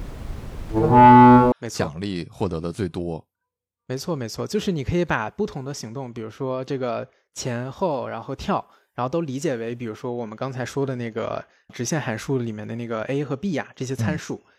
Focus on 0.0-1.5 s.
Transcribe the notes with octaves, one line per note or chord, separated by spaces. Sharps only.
A2
D#3
B2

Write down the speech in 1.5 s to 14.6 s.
奖励获得的最多。没错，没错，就是你可以把不同的行动，比如说这个前后，然后跳，然后都理解为，比如说我们刚才说的那个直线函数里面的那个 a 和 b 呀、这些参数，